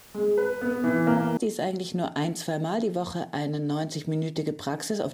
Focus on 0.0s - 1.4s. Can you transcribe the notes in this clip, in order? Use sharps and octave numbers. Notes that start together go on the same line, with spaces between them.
G#3
B4
B3
E3
A#3